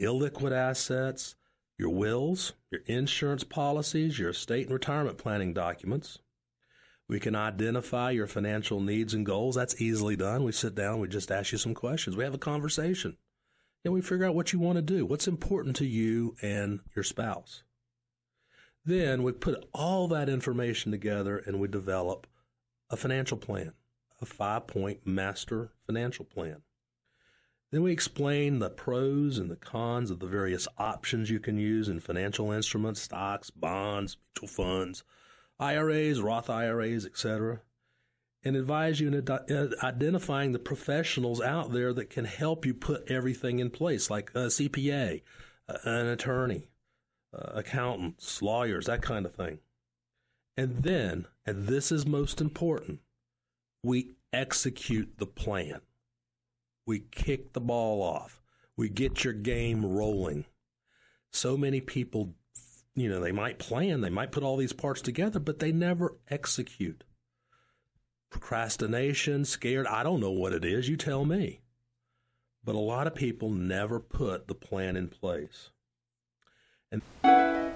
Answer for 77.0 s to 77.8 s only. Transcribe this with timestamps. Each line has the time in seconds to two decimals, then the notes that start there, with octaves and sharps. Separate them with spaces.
77.24 C#4 E4 B4 F#5
77.39 E5
77.54 D#5